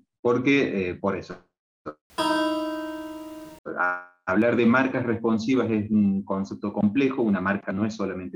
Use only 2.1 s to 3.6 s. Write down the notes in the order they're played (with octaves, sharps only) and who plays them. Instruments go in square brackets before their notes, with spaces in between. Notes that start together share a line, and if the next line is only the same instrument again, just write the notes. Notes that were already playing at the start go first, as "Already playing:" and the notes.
[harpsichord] D#4 E4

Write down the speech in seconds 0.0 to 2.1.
porque eh, por eso,